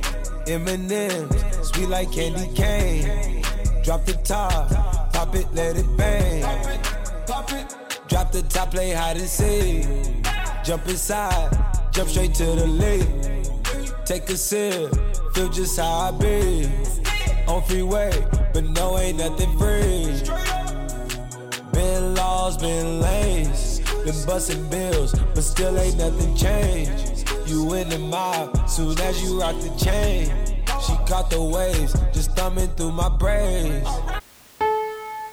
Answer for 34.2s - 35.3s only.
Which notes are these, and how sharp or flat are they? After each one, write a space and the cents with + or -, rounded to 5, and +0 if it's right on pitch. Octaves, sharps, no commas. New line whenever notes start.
A4 -25